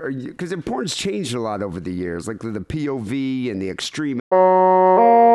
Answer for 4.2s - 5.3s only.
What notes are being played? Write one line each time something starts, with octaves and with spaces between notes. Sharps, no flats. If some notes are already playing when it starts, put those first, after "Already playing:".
F#3
A#3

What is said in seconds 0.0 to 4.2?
Because porn's changed a lot over the years, like the, the POV and the extreme